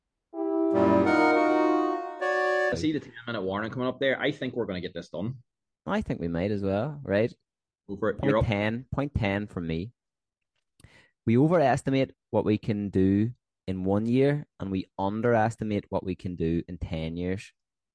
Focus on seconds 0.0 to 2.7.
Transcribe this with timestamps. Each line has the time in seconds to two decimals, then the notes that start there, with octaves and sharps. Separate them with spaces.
0.35 E4 G4
0.73 F#2 A#2 G3
1.06 D#4 F4 A#4 F#5
1.35 F#4
2.21 F#4 C#5 D5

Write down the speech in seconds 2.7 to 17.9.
I see the ten minute warning coming up there. I think we're going to get this done. I think we might as well. Right. For. Point ten. Up. Point ten from me. We overestimate what we can do in one year, and we underestimate what we can do in ten years.